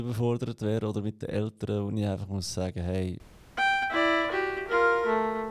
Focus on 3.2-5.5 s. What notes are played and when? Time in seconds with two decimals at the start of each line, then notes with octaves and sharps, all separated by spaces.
3.57 G5
3.90 E4 D5
4.31 F#4 G4
4.68 F4 A#4
5.06 A3